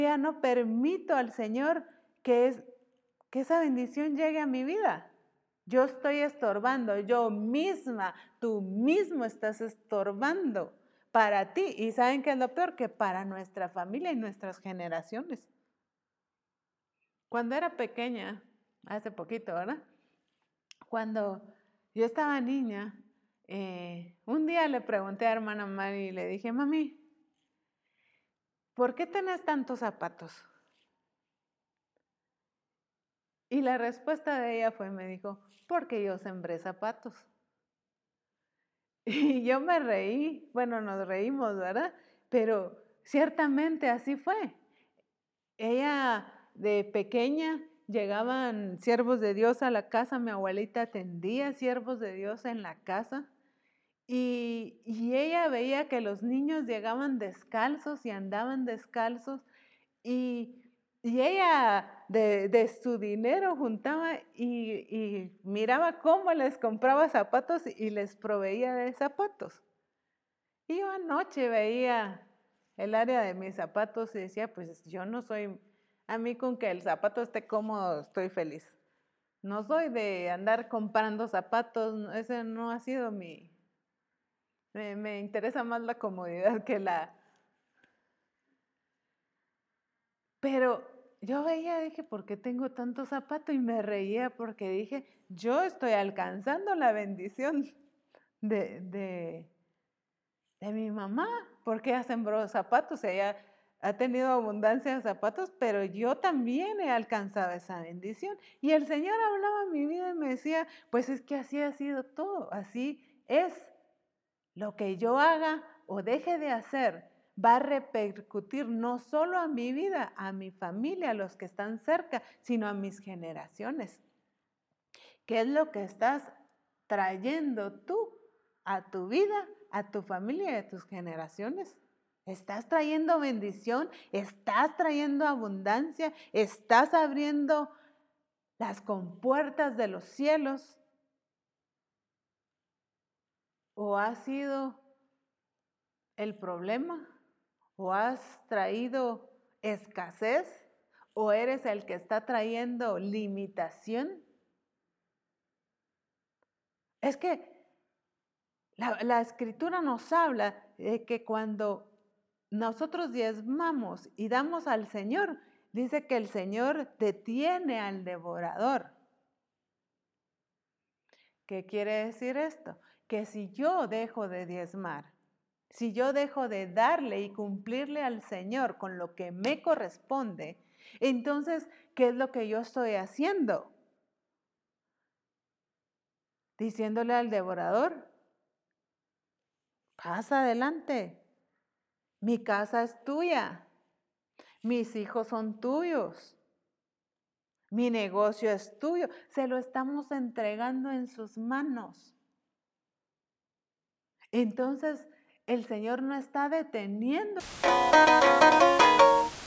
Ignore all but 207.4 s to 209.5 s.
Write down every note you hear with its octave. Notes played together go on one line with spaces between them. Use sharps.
C#3 F3 B3
B3 D#4
B3 D#4
C#3 F3 B3 C#4
B3 D#4
D#4
C#4 F4
D#3 F#3 A#3 G#4 B4
A#4 C#5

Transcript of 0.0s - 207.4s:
ya no permito al Señor que, que esa bendición llegue a mi vida. Yo estoy estorbando, yo misma, tú mismo estás estorbando para ti. Y saben que es lo peor, que para nuestra familia y nuestras generaciones. Cuando era pequeña, hace poquito, ¿verdad? Cuando yo estaba niña, eh, un día le pregunté a hermana Mari y le dije, mami, ¿por qué tenés tantos zapatos? Y la respuesta de ella fue, me dijo, porque yo sembré zapatos. Y yo me reí, bueno, nos reímos, ¿verdad? Pero ciertamente así fue. Ella de pequeña llegaban siervos de Dios a la casa, mi abuelita atendía siervos de Dios en la casa. Y, y, ella veía que los niños llegaban descalzos y andaban descalzos. Y y ella de, su dinero juntaba y, miraba cómo les compraba zapatos y les proveía de zapatos. Y yo anoche veía el área de mis zapatos y decía, pues yo no soy, a mí con que el zapato esté cómodo estoy feliz. No soy de andar comprando zapatos, ese no ha sido mi... Me, me interesa más la comodidad que la... Pero yo veía, dije, ¿por qué tengo tanto zapato? Y me reía porque dije, yo estoy alcanzando la bendición de, de, de mi mamá, porque ella sembró zapatos, ella ha tenido abundancia de zapatos, pero yo también he alcanzado esa bendición. Y el Señor hablaba en mi vida y me decía, pues es que así ha sido todo, así es. Lo que yo haga o deje de hacer va a repercutir no solo a mi vida, a mi familia, a los que están cerca, sino a mis generaciones. ¿Qué es lo que estás trayendo tú a tu vida, a tu familia y a tus generaciones? ¿Estás trayendo bendición? ¿Estás trayendo abundancia? ¿Estás abriendo las compuertas de los cielos? ¿O ha sido el problema? ¿O has traído escasez? ¿O eres el que está trayendo limitación? Es que la, escritura nos habla de que cuando nosotros diezmamos y damos al Señor, dice que el Señor detiene al devorador. ¿Qué quiere decir esto? Que si yo dejo de diezmar si yo dejo de darle y cumplirle al Señor con lo que me corresponde, entonces, ¿qué es lo que yo estoy haciendo? Diciéndole al devorador, pasa adelante, mi casa es tuya, mis hijos son tuyos, mi negocio es tuyo, se lo estamos entregando en sus manos. Entonces, el Señor no está deteniendo